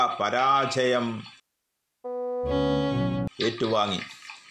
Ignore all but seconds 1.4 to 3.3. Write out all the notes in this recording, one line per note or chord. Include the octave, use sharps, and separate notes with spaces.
B3
D2 C#4
A1 B2 F#3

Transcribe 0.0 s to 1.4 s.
പരാജയം